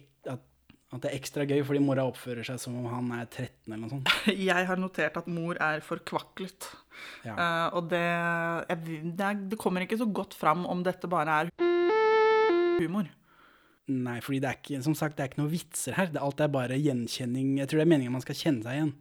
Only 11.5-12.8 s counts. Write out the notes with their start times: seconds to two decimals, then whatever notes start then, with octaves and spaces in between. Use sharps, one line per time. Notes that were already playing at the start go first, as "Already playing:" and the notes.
11.59 F4
11.89 A4
12.49 F4